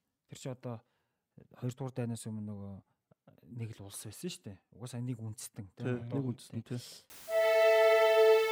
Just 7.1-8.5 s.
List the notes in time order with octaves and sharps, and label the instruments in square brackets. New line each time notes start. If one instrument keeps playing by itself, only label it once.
[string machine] A4 [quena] E5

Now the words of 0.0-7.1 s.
Тэр чи одоо хоёрдугаар дайнаас өмнө нөгөө нэг л улс байсан шүү дээ. Угаасаа нэг үндэстэн тийм нэг үндэстэн тийм.